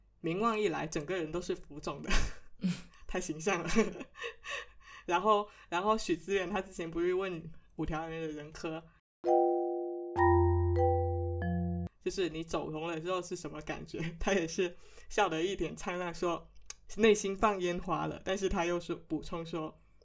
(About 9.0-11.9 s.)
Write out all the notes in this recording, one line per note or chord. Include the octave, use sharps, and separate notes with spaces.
F4 B4 D#5 F#5 G5
F2 F4 G5 A#5 B5 A#6
B4 G5
F3